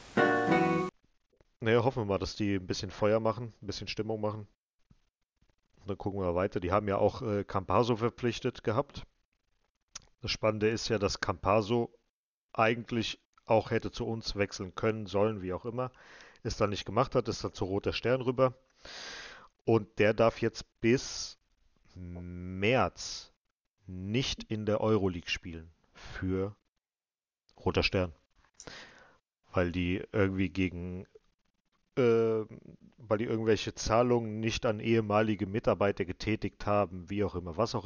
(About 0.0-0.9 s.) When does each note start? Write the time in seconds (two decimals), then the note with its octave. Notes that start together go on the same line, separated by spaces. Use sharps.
0.17 A#2 A#3 D4 F#4
0.47 F#2 E3 B3 F#4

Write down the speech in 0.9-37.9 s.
Naja, hoffen wir mal, dass die ein bisschen Feuer machen, ein bisschen Stimmung machen. Und dann gucken wir weiter. Die haben ja auch äh, Campaso verpflichtet gehabt. Das Spannende ist ja, dass Campaso eigentlich auch hätte zu uns wechseln können, sollen, wie auch immer. Es dann nicht gemacht hat, ist dann zu Roter Stern rüber. Und der darf jetzt bis März nicht in der Euroleague spielen für Roter Stern. Weil die irgendwie gegen, weil die irgendwelche Zahlungen nicht an ehemalige Mitarbeiter getätigt haben, wie auch immer, was auch